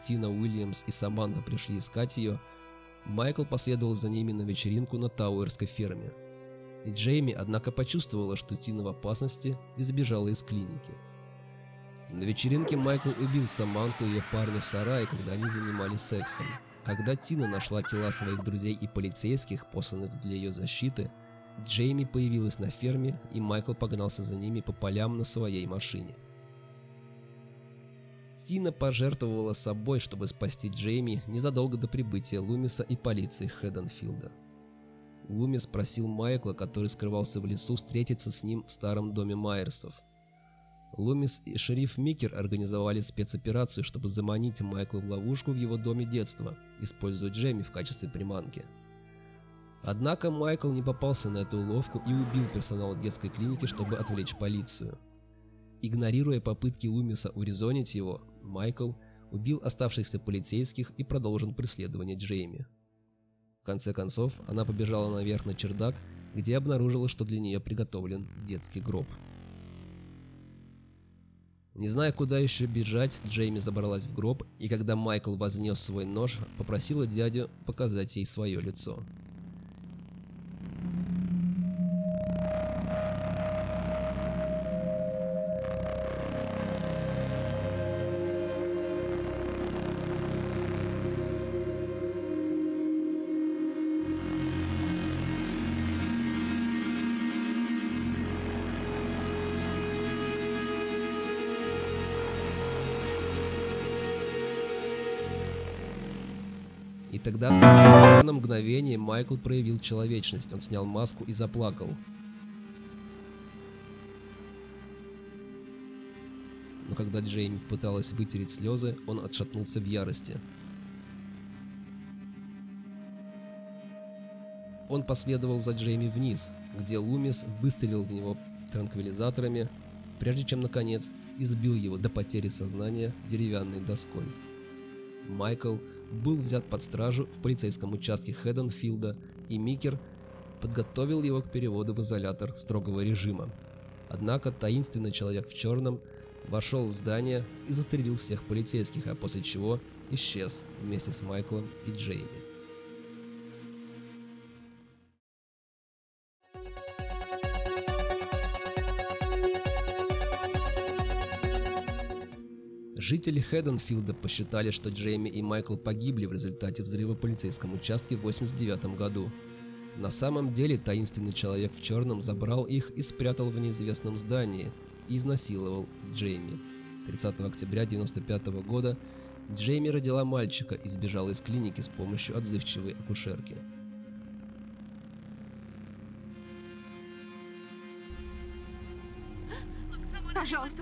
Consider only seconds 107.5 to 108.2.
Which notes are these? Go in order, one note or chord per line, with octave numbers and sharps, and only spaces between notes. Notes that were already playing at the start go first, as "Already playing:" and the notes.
Already playing: F#2
B2 E5
E5
B2
D5
C5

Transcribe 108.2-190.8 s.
на мгновение Майкл проявил человечность. Он снял маску и заплакал. Но когда Джейми пыталась вытереть слезы, он отшатнулся в ярости. Он последовал за Джейми вниз, где Лумис выстрелил в него транквилизаторами, прежде чем, наконец, избил его до потери сознания деревянной доской. Майкл был взят под стражу в полицейском участке Хэдденфилда, и Микер подготовил его к переводу в изолятор строгого режима. Однако таинственный человек в черном вошел в здание и застрелил всех полицейских, а после чего исчез вместе с Майклом и Джейми. Жители Хэдденфилда посчитали, что Джейми и Майкл погибли в результате взрыва в полицейском участке в 1989 году. На самом деле таинственный человек в черном забрал их и спрятал в неизвестном здании и изнасиловал Джейми. 30 октября 1995 года Джейми родила мальчика и сбежала из клиники с помощью отзывчивой акушерки. Пожалуйста,